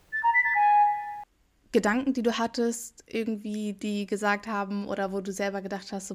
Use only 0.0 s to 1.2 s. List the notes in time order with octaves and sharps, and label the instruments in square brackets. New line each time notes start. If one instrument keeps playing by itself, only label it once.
[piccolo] A6
A#5
B6
A6
G#5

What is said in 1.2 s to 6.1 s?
Gedanken, die du hattest, irgendwie, die gesagt haben oder wo du selber gedacht hast, so,